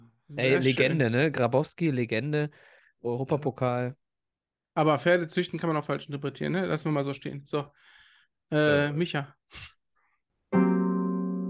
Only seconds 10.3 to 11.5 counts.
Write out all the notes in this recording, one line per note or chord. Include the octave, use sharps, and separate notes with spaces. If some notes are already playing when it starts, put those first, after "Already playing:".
F#3 A#3 C4 G4 C5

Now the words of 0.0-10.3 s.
Sehr Ey, Legende, schön. ne? Grabowski, Legende, Europapokal. Aber Pferde züchten kann man auch falsch interpretieren, ne? Lassen wir mal so stehen. So. Äh, Micha.